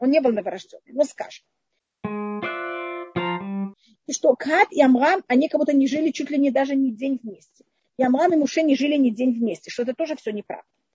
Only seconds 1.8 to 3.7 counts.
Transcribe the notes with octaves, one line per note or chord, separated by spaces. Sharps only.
G#3
F4 C5 D5 E5 F#6
F3 F4 C5 A5 A#5
G3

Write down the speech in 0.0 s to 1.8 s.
Он не был новорожденный, но скажем.